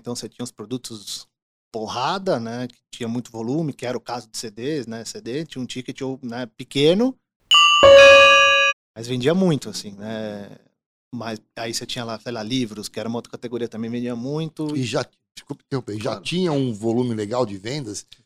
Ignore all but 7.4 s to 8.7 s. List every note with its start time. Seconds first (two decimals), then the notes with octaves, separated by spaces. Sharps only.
7.51 D6 F7 F#7
7.83 C#5
7.97 G#6 D#7